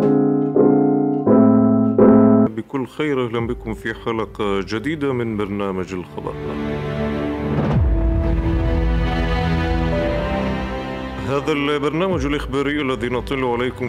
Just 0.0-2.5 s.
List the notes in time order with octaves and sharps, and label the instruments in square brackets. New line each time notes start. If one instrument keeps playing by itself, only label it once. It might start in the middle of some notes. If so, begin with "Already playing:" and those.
Already playing: [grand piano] D3 G#3 C4 F4
D3 G#3 C4 F4
A2 G#3 C4 E4
A2 G#3 C4 E4